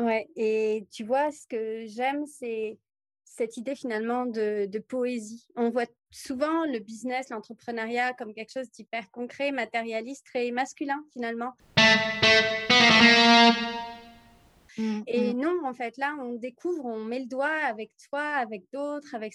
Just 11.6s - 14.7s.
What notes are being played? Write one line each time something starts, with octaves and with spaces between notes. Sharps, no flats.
A3
A3
B3
A#3
A3
A#3